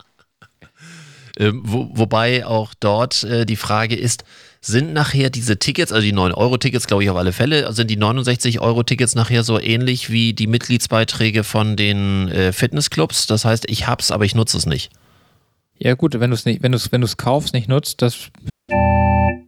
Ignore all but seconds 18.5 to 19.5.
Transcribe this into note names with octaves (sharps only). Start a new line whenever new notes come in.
E2 A#2 G3 D5 G5 A5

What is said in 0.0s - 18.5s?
ähm, wo, wobei auch dort äh, die Frage ist, sind nachher diese Tickets, also die 9-Euro-Tickets, glaube ich auf alle Fälle, sind die 69-Euro-Tickets nachher so ähnlich wie die Mitgliedsbeiträge von den äh, Fitnessclubs? Das heißt, ich hab's, aber ich nutze es nicht. Ja gut, wenn du es nicht, wenn du es, wenn du es kaufst, nicht nutzt, das,